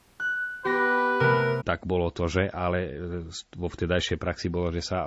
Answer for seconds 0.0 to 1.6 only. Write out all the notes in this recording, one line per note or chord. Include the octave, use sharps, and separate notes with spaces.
F#6
B3 G4 B4 A#6
C3 A3 A#4